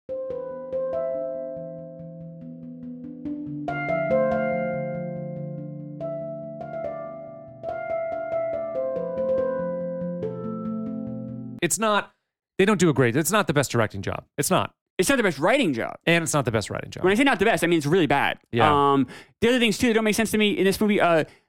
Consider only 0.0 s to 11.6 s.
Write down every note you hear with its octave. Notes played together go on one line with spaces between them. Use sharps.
D4 C5
E3 B4
B3
E3 C5
E3 E5
D4
B3
E3
E3
E3
E3
B3
B3
B3
D4
D4
D3
D3 F5
F3 E5
A3 C5
A3 F5
F3
D3
F3
D3
D3
D4
D4
D4 E5
A3
A3
D3 F5
E5
D4 D5
B3
B2
B2
E5
B2 F5
B2 E5
D4 F5
B2 E5
A3 D5
C4 C5
F3 B4
A3 C5
C5
C4 B4
F3
F3
F3
B2 A4
A3
A3
C4
B2
B2